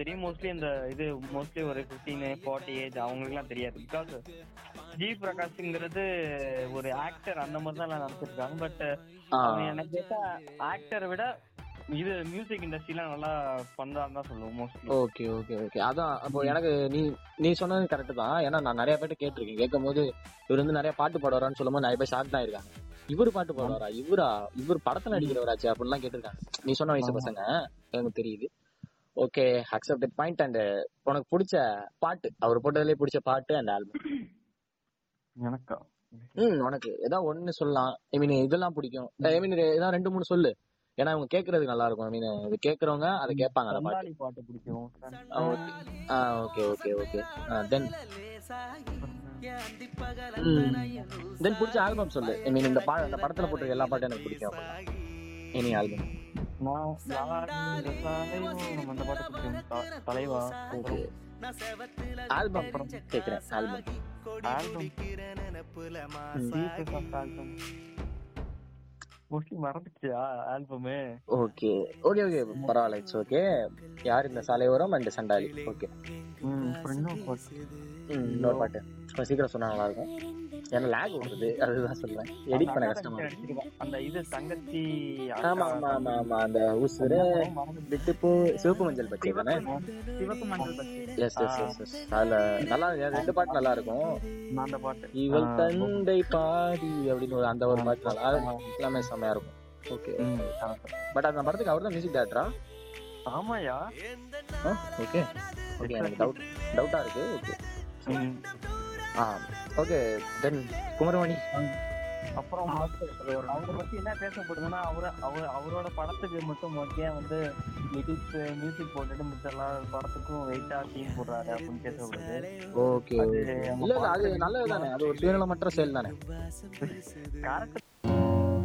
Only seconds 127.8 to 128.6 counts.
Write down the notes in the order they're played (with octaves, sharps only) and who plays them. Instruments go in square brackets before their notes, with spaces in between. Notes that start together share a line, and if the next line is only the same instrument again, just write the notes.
[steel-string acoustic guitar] F#2 A#2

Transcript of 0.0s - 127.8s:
தெரியும். மோஸ்ட்லி அந்த இது மோஸ்ட்லி ஒரு பிப்டீன் ஃபார்ட்டி ஏஜ் அவங்களுக்கு எல்லாம் தெரியாது. பிகாஸ் ஜிவி பிரகாஷ்ங்கிறது ஒரு ஆக்டர் அந்த மாதிரி தான் நினைச்சிருக்காங்க பட் எனக்கு கேட்டா ஆக்டரை விட இது மியூசிக் இண்டஸ்ட்ரியில நல்லா பண்றான்னு தான் சொல்லுவோம் மோஸ்ட்லி ஓகே ஓகே ஓகே அதான் அப்போ எனக்கு நீ நீ சொன்னது கரெக்ட் தான். ஏன்னா நான் நிறைய பேர்ட்ட கேட்டிருக்கேன். கேட்கும் போது இவர் வந்து நிறைய பாட்டு பாடுவாரான்னு சொல்லும்போது நிறைய பேர் ஷாக் தான் இருக்காங்க இவர் பாட்டு பாடுவாரா? இவரா? இவர் படத்துல நடிக்கிறவராச்சு அப்படிலாம் கேட்டிருக்காங்க. நீ சொன்ன வயசு பசங்க எனக்கு தெரியுது. ஓகே அக்செப்டட் பாயிண்ட் அண்ட் உனக்கு பிடிச்ச பாட்டு அவர் போட்டதுலயே பிடிச்ச பாட்டு அண்ட் ஆல்பம் எனக்கா? ம் உனக்கு. ஏதாவது ஒண்ணு சொல்லலாம். ஐ மீன் இதெல்லாம் பிடிக்கும். ஐ மீன் ஏதாவது ரெண்டு மூணு சொல்லு. ஏன்னா இவங்க கேக்குறதுக்கு நல்லா இருக்கும் ஐ மீன் இது கேக்குறவங்க அதை கேட்பாங்க அந்த பாட்டு. பாட்டு பிடிக்கும். ஆ okay. Okay okay then then பிடிச்ச ஆல்பம் சொல்லு. ஐ மீன் இந்த பா இந்த படத்துல போட்டிருக்க எல்லா பாட்டும் எனக்கு பிடிக்கும் எனி ஆல்பம் அந்த பாட்டு தலைவா ஆல்பம் கேக்குறேன். ஆல்பம் ஆல்பம் ஆல்பம் மோஸ்ட்லி மறந்துச்சியா ஆல்பமே ஓகே ஓகே ஓகே பரவாயில்ல இட்ஸ் ஓகே யார் இந்த சாலையோரம் அண்ட் சண்டாலி ஓகே. ம் இன்னொரு பாட்டு. கொஞ்சம் சீக்கிரம் சொன்னா நல்லா இருக்கும். ஏன்னா லேக் வருது. அதுதான் சொல்றேன். எடிட் பண்ண கஷ்டமா. அந்த இது தங்கச்சி ஆமா ஆமா ஆமா ஆமா. அந்த உசுர விட்டுப்பூ சிவப்பு மஞ்சள் பச்சை தானே? சிவப்பு மஞ்சள் பத்தி எஸ் எஸ் எஸ் எஸ் அதுல நல்லா ரெண்டு பாட்டு நல்லா இருக்கும். அந்த பாட்டு. இவள் தந்தை பாடி அப்படின்னு ஒரு அந்த ஒரு பாட்டு நல்லா எல்லாமே செமையா இருக்கும். ஓகே. பட் அந்த படத்துக்கு அவர் தான் மியூசிக் டேரக்டரா ஆமாயா ஓகே ஓகே எனக்கு டவுட் டவுட்டா இருக்கு. Okay okay then Kumaramani. அப்புறம் அவரை பத்தி என்ன பேசப்படுதுன்னா அவர அவர் அவரோட படத்துக்கு மட்டும் ஓகே வந்து லிரிக்ஸ் மியூசிக் போட்டுட்டு மிச்ச எல்லா படத்துக்கும் வெயிட்டா தீம் போடுறாரு அப்படின்னு பேசப்படுது ஓகே இல்ல அது நல்லது தானே. அது ஒரு சுயநலமற்ற செயல் தானே. கரெக்ட்